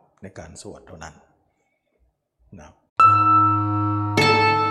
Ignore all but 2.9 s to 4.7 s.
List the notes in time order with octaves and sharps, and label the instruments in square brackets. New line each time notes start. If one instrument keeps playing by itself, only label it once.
[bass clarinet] G#2 [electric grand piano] E6
[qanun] A4 A5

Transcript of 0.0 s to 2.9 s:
ในการสวดเท่านั้นนะ